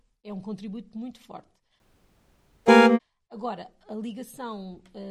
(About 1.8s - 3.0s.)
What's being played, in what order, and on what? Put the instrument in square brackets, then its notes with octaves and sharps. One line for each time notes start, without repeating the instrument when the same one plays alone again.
[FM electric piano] A3 G4 B4 [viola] A#3 [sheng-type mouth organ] A#4 F5 G#5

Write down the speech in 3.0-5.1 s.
Agora, a ligação